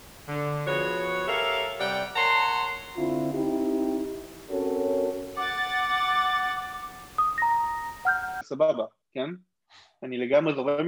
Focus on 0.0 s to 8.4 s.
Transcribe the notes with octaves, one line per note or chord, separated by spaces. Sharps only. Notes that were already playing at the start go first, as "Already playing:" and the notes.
D3
F3 B3 F#4 G#4 C#5
G4 A4 A#4 C#5 E5 F5
C3 G3 D5 F#5 G5
A#4 C#5 F#5 A5 A#5 C6
D3 C4 E4 F4
C4 D#4 E4 G4
C4 C#4 F#4 A4 A#4 C#5
F#5 D6 A6
D#6
A#5 A#6
F#5 F6 G6